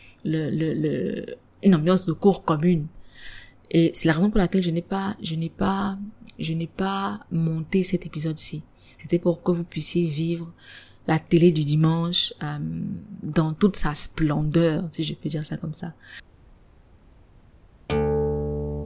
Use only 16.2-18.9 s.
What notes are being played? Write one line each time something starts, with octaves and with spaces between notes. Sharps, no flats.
D2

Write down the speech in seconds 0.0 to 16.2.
le, le, le, une ambiance de cours commune et c'est la raison pour laquelle je n'ai pas je n'ai pas je n'ai pas monté cet épisode-ci c'était pour que vous puissiez vivre la télé du dimanche euh, dans toute sa splendeur, si je peux dire ça comme ça.